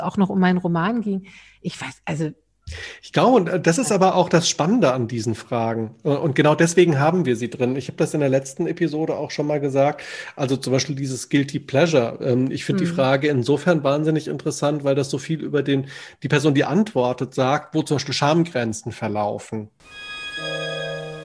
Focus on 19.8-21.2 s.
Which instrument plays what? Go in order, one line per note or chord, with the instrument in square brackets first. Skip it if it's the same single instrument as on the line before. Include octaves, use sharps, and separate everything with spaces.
[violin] D#6 G#6
[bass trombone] D#3 [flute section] C5 C#5 E5